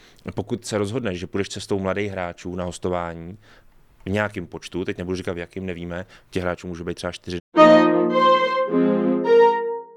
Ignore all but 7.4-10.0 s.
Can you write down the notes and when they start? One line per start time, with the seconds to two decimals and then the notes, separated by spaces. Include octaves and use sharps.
7.57 F3 A#3 D#4 D#5
8.13 C5 C6
8.70 F3 G#3 C4
9.26 A#4 A#5